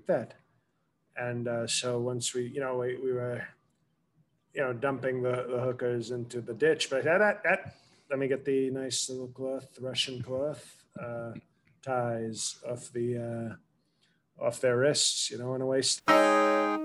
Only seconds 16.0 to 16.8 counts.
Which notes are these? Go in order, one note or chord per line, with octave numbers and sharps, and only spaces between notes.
G#3 D#4 G#4 C#5 D#5 G5 E6